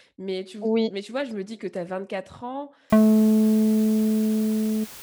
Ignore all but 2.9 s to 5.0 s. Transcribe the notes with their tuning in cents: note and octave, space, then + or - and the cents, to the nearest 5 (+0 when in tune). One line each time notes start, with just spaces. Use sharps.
A3 -25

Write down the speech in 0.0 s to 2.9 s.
mais tu Oui. mais tu vois, je me dis que tu as 24 ans,